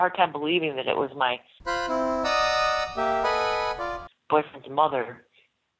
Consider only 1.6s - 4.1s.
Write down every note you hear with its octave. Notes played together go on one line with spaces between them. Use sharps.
F4 C5 B5 F#6
C4 E4
D5 D#5 F#5 A#5 D#6 E6
A#3 G4 E5
A4 B4 D#5 F#5 G#5 B5
F4 D5